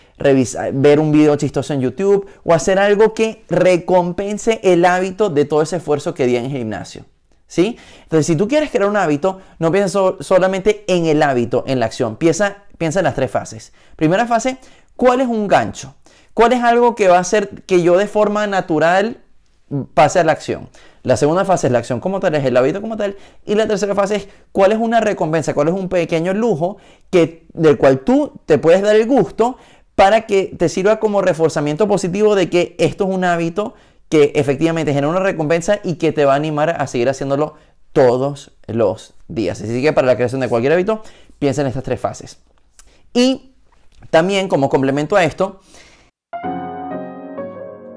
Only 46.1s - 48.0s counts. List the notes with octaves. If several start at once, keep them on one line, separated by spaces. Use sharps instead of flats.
F5
F#2 C#3 F3 C4 F#5
C#3 F#3 C4 D#5
G#2 F#3 A#3 C#4 C#5
C5
C#5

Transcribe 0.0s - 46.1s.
revisar, ver un video chistoso en YouTube o hacer algo que recompense el hábito de todo ese esfuerzo que di en el gimnasio. ¿Sí? Entonces, si tú quieres crear un hábito, no pienses solamente en el hábito, en la acción. Piensa, piensa en las tres fases. Primera fase, ¿cuál es un gancho? ¿Cuál es algo que va a hacer que yo de forma natural pase a la acción? La segunda fase es la acción como tal, es el hábito como tal. Y la tercera fase es cuál es una recompensa, cuál es un pequeño lujo que, del cual tú te puedes dar el gusto para que te sirva como reforzamiento positivo de que esto es un hábito que efectivamente genera una recompensa y que te va a animar a seguir haciéndolo todos los días. Así que para la creación de cualquier hábito, piensa en estas tres fases. Y también como complemento a esto,